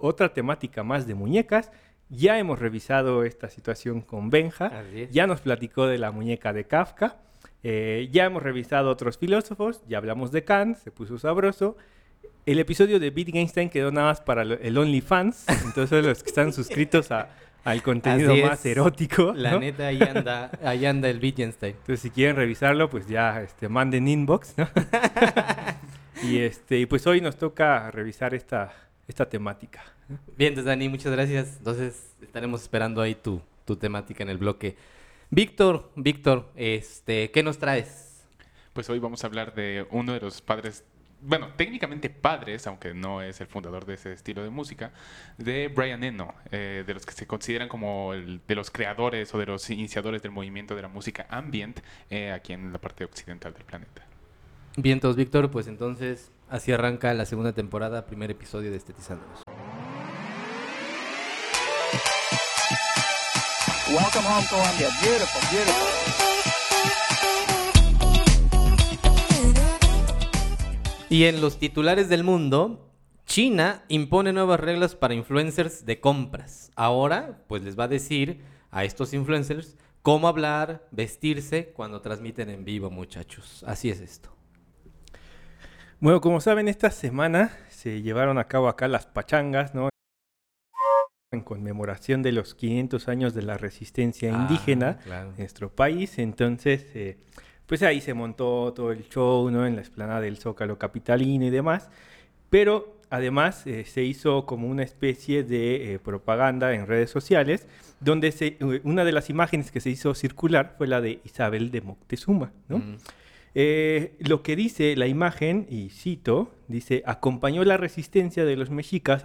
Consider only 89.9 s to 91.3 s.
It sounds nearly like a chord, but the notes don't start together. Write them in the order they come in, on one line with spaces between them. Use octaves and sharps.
A#5 C6 C#5 D6